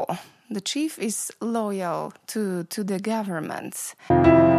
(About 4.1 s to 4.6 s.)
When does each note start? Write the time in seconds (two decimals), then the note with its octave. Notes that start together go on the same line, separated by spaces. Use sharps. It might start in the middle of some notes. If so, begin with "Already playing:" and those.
Already playing: F2 C3 D#3 F4
4.24 E4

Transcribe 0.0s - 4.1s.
The chief is loyal to, to the government